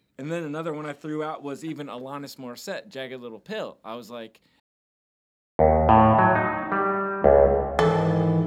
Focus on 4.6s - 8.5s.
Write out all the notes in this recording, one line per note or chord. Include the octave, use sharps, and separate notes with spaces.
D#2
A2
F#3
D#4
G3
C#2
G#2 D#3 E3 A4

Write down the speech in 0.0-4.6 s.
And then another one I threw out was even Alanis Morissette, Jagged Little Pill. I was like,